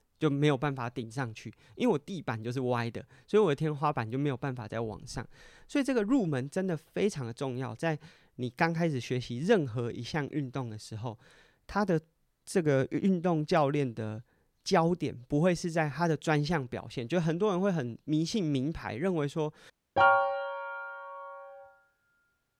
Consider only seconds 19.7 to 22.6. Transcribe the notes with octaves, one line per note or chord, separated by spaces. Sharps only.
C#5 G5 A#5 C#6 F6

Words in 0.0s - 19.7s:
就没有办法顶上去，因为我地板就是歪的，所以我的天花板就没有办法再往上。所以这个入门真的非常的重要，在你刚开始学习任何一项运动的时候，他的这个运动教练的。焦点不会是在他的专项表现，就很多人会很迷信名牌，认为说